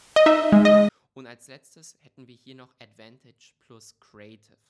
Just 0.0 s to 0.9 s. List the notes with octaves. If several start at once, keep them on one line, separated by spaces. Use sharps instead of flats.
D#5
D#4 E5
G#3
D#5